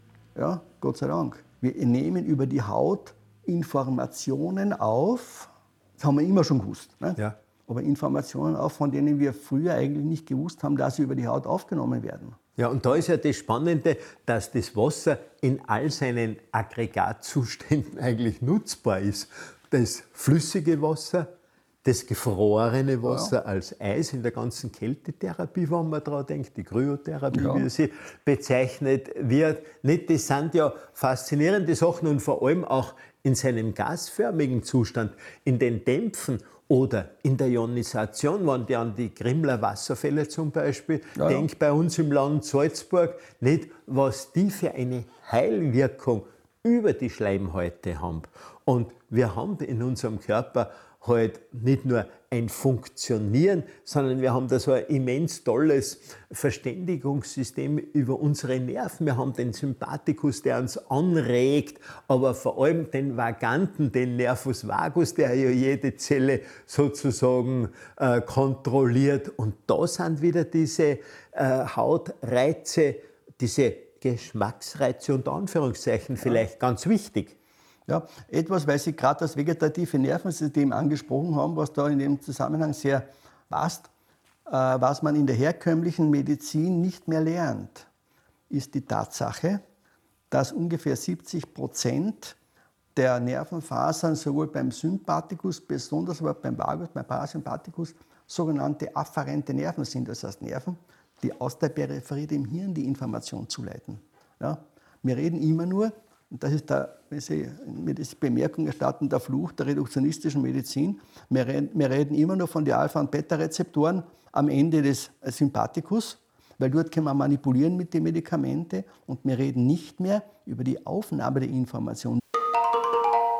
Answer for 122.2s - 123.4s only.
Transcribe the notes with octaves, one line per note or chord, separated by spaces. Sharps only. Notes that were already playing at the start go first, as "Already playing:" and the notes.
A#4 D#6
F5 A#5
C6
A#4 D6
C6
A#4 A#5
G#5
F5 A#5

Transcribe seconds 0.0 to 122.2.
Ja, Gott sei Dank. Wir nehmen über die Haut Informationen auf. Das haben wir immer schon gewusst. Ne? Ja aber Informationen auch, von denen wir früher eigentlich nicht gewusst haben, dass sie über die Haut aufgenommen werden. Ja, und da ist ja das Spannende, dass das Wasser in all seinen Aggregatzuständen eigentlich nutzbar ist. Das flüssige Wasser, das gefrorene Wasser ja. als Eis in der ganzen Kältetherapie, wenn man daran denkt, die Kryotherapie, ja. wie sie bezeichnet wird. Nicht, das sind ja faszinierende Sachen und vor allem auch in seinem gasförmigen Zustand, in den Dämpfen oder in der Ionisation, wenn ich an die Grimler Wasserfälle zum Beispiel ja, denke, bei uns im Land Salzburg, nicht, was die für eine Heilwirkung über die Schleimhäute haben. Und wir haben in unserem Körper halt nicht nur ein Funktionieren, sondern wir haben da so ein immens tolles Verständigungssystem über unsere Nerven. Wir haben den Sympathikus, der uns anregt, aber vor allem den Vaganten, den Nervus vagus, der ja jede Zelle sozusagen äh, kontrolliert. Und da sind wieder diese äh, Hautreize, diese Geschmacksreize und Anführungszeichen vielleicht ganz wichtig. Ja, etwas, weil Sie gerade das vegetative Nervensystem angesprochen haben, was da in dem Zusammenhang sehr passt, äh, was man in der herkömmlichen Medizin nicht mehr lernt, ist die Tatsache, dass ungefähr 70 Prozent der Nervenfasern sowohl beim Sympathikus, besonders aber beim Vagus, beim Parasympathikus, sogenannte afferente Nerven sind. Das heißt Nerven, die aus der Peripherie dem Hirn die Information zuleiten. Ja? Wir reden immer nur und das ist der, wenn Sie mir diese Bemerkung erstatten, der Fluch der reduktionistischen Medizin. Wir reden, wir reden immer nur von den Alpha- und Beta-Rezeptoren am Ende des Sympathikus. weil dort kann man manipulieren mit den Medikamenten und wir reden nicht mehr über die Aufnahme der Information.